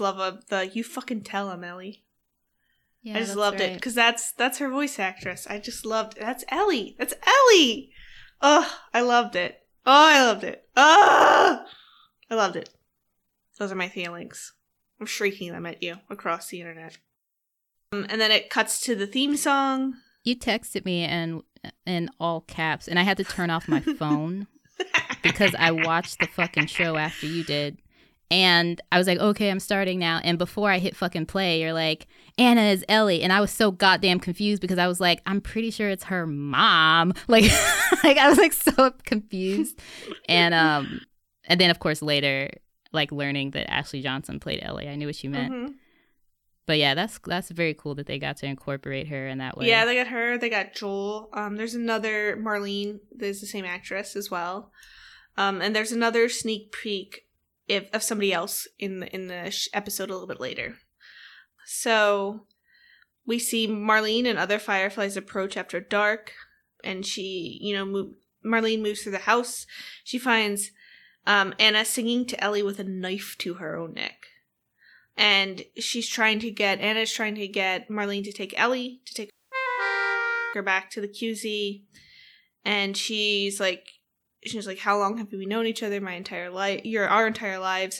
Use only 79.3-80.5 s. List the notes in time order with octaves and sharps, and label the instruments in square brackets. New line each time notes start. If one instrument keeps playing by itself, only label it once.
[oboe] C5
B4
[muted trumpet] G4 [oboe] A#4